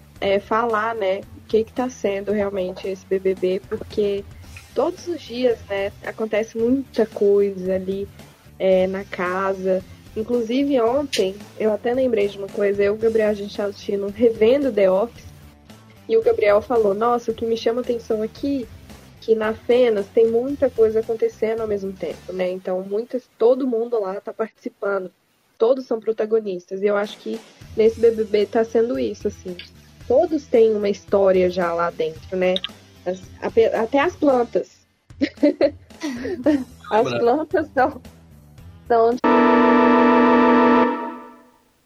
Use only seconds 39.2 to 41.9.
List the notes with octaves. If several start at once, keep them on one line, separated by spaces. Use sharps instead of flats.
B3 D4 E4 A4 A#4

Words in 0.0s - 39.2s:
é, falar, né, o que está sendo realmente esse BBB, porque todos os dias, né, acontece muita coisa ali é, na casa. Inclusive ontem, eu até lembrei de uma coisa, eu e o Gabriel, a gente estava assistindo, revendo The Office, e o Gabriel falou: Nossa, o que me chama atenção aqui que na Fenas tem muita coisa acontecendo ao mesmo tempo, né? Então, muitas, todo mundo lá está participando. todos são protagonistas. E eu acho que nesse BBB tá sendo isso, assim. Todos têm uma história já lá dentro, né? As, até as plantas. as plantas são. são